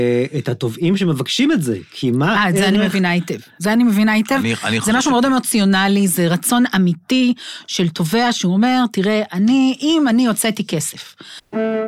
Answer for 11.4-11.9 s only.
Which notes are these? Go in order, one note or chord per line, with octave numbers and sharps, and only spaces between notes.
A3